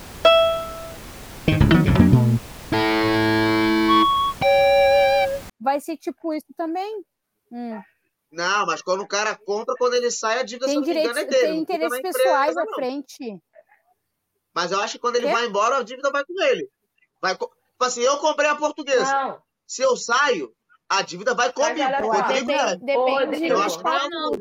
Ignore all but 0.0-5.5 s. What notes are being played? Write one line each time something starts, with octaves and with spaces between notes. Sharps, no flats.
E5
G#2 D#3
D1 C#2 A2
D#3 F3 F#3 B3
B1 F2 G#2 C#3
F2 F#3 A#3 D4
A#2 A3
E4 A4
C#6
C#5 G5